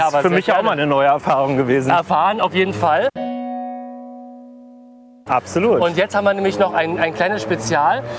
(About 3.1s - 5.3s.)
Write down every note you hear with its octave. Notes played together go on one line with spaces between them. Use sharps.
B3 C#5 D#5 F#5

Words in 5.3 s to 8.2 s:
Absolut. Und jetzt haben wir nämlich noch ein, ein kleines Spezial.